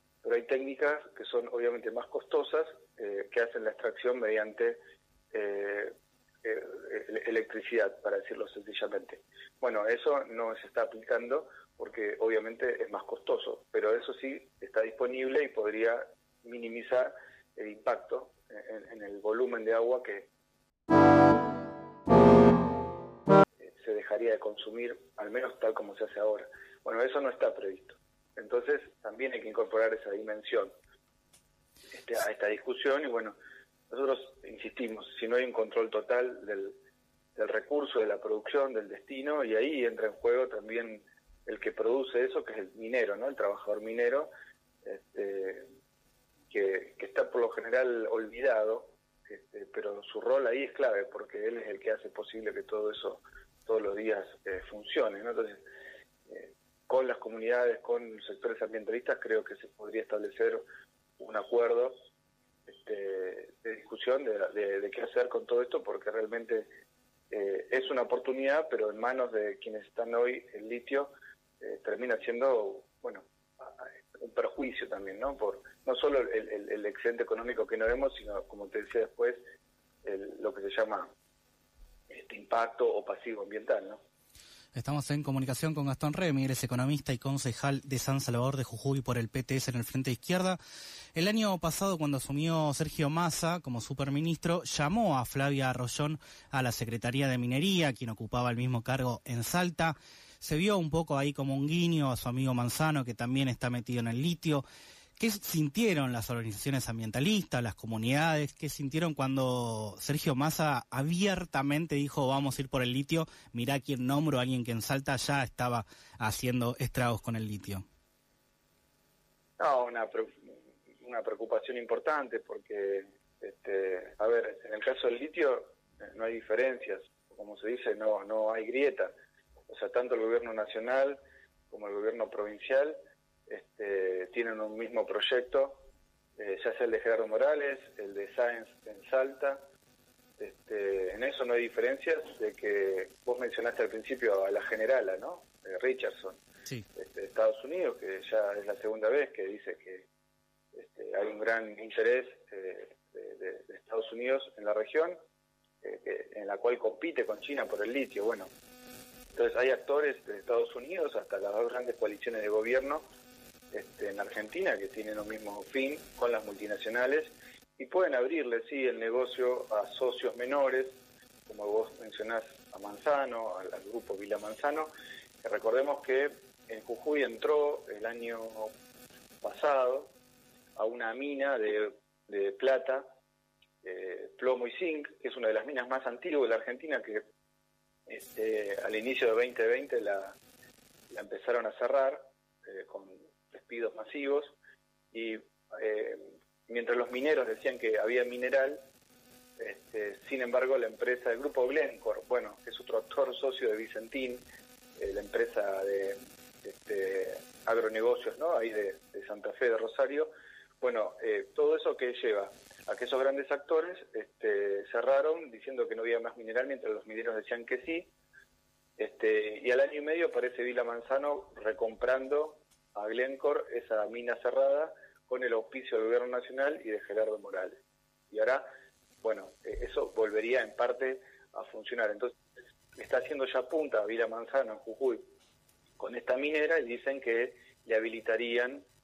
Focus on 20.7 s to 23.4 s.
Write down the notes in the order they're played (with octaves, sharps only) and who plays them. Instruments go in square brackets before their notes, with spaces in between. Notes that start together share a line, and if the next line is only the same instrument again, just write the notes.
[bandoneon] G2 D3 G3 B3 E4
E2 C3 F3 A#3
D#3 G3